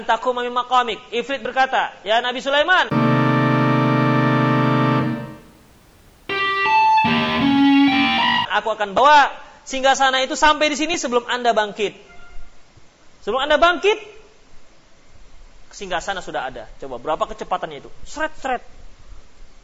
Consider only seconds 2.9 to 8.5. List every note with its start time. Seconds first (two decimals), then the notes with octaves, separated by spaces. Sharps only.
2.91 C3 D#3 A3 A#3 D5
6.30 G4
6.66 A5
7.05 A#3 G4
7.41 C#4
7.88 A#3 G5
8.18 A#5 B5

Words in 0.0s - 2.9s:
taquma min maqamik. Ifrit berkata, "Ya Nabi Sulaiman,